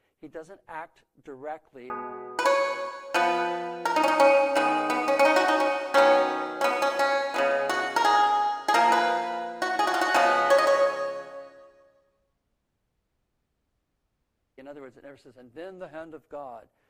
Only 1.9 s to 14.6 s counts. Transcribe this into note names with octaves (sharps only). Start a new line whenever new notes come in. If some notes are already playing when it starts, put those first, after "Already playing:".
Already playing: B2 G#3 B3
B4
C#5
F3 B3 B4
A#4
D#4
C#4
D#4
C#4
D#3 G#3 B3
B3
C#4
C#4
D#4
F#4
D#4
C#4
D#3 F#3 B3 C#4
C#4
B3
C#4
C#4
C#3 G#3 B3
F#4
A#4
G#4
G#4
F3 A#3 A#4
B4
F#4
G#4
F#4
F4
F#4
C#3 F3 G#3 B3
C#5
D#5
C#5